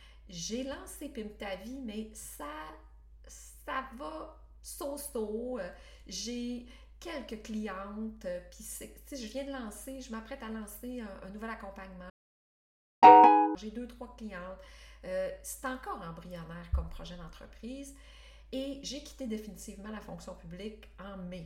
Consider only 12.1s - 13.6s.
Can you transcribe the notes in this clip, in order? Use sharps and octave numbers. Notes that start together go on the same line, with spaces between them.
D#4 G#4 B4 F#5 A#5
G#5 B5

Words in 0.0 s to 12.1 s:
J'ai lancé Pim ta vie, mais ça, ça va so-so. Euh, j'ai quelques clientes, euh, puis je viens de lancer, je m'apprête à lancer un, nouvel accompagnement.